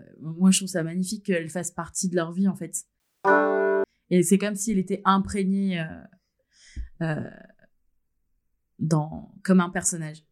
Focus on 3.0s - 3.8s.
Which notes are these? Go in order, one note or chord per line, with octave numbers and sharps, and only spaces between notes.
G3 A3 D4